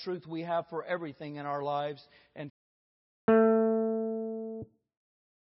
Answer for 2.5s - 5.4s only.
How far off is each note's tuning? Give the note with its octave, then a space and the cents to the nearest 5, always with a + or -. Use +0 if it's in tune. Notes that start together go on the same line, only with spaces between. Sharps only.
A3 +20